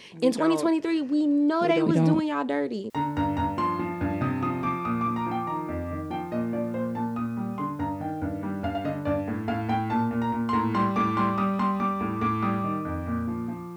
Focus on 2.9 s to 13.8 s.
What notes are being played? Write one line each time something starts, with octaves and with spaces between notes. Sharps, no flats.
D3 A#5
G2 A#5
G2 A#5
F3 C6
F3
G2
C3 D#6
F3 D#6
F3 D6
A#2 D#6
D6
F3
A#5
F3 G5
D#3 A#5
F2
D#3
F3 G5
A#2 D#5
F3 D5
A#2 C5
A#2 A5
A#2 D#6
G3
D3 C6
G2 A#5
D#3 G5
G2
G3
G2 F5
F5
D3 D#5
G2 D5
A2
A2 F5
A2 G5
A#2 A5
A#2
A#5
A#2
C6
A2 A#5
G3 C6
A2 D6
G3 C6
G3 D#6
G3 C6
G3 D6
A2
A2 D6
G3 D#6
D#3
F2
A#2
F3
F3